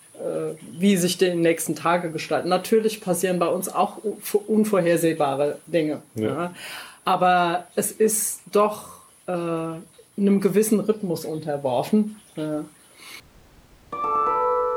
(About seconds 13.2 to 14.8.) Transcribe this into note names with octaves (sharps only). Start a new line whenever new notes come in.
D5
A4
A4
B4